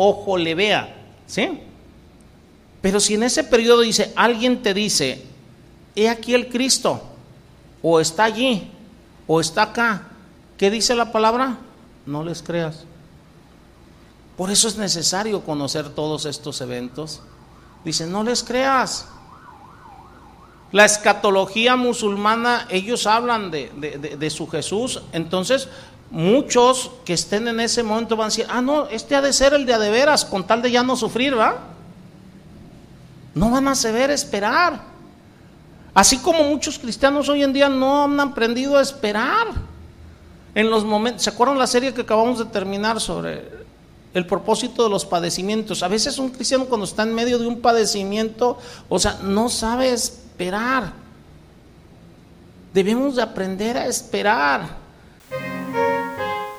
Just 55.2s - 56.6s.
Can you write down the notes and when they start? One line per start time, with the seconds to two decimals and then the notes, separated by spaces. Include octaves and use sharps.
55.31 C#3 F#3 C4 C5 D#5
55.74 A#4 C#5
56.17 G#4 C5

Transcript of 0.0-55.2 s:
ojo le vea, ¿sí? Pero si en ese periodo dice, alguien te dice, he aquí el Cristo, o está allí, o está acá, ¿qué dice la palabra? No les creas. Por eso es necesario conocer todos estos eventos. Dice, no les creas. La escatología musulmana, ellos hablan de, su Jesús, entonces muchos que estén en ese momento van a decir, ah, no, este ha de ser el de de veras, con tal de ya no sufrir, ¿va? No van a saber esperar. Así como muchos cristianos hoy en día no han aprendido a esperar. En los momentos, ¿se acuerdan la serie que acabamos de terminar sobre el propósito de los padecimientos. A veces un cristiano cuando está en medio de un padecimiento, o sea, no sabe esperar. Debemos de aprender a esperar.